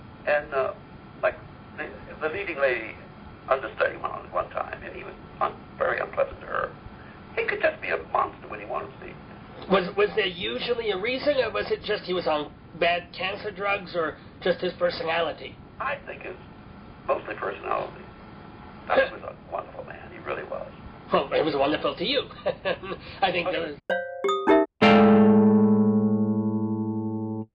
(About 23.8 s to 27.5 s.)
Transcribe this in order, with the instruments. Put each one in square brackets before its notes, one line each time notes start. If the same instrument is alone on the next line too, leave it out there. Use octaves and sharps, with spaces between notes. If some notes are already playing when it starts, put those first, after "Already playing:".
[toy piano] C5 C#5 F5
G4 D#6
C#4 D#4 G4 A#4 E5
[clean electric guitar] A2 G#3 A4 D5 F5 G5